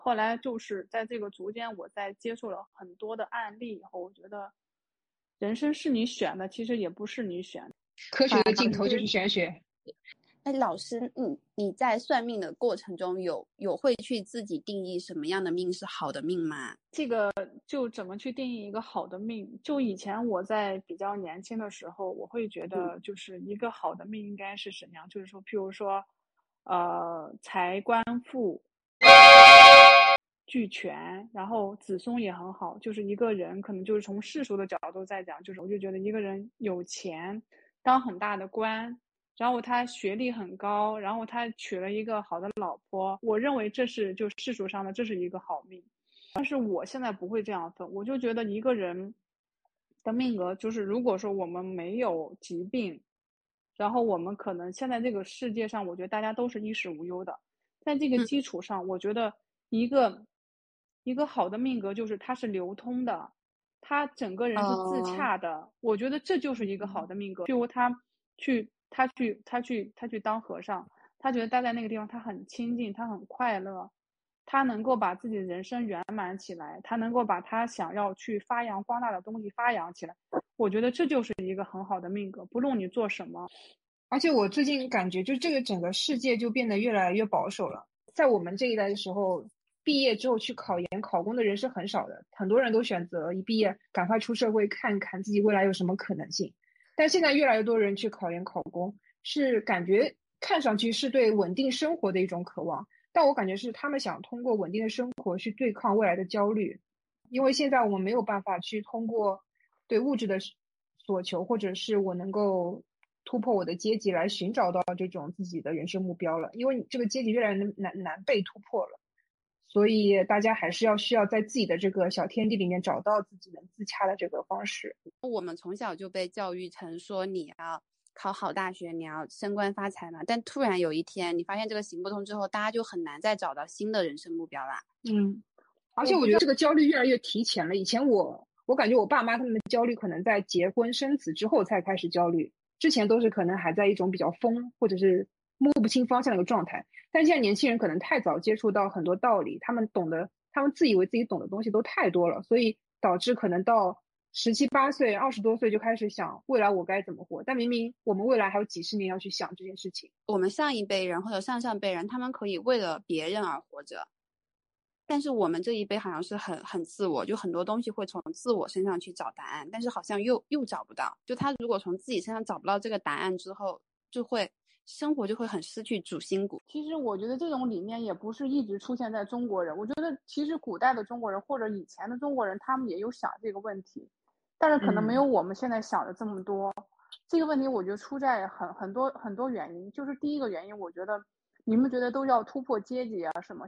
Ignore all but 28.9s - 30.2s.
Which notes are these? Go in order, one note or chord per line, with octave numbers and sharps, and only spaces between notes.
C#5 F5 G5 C#6 D#6 C7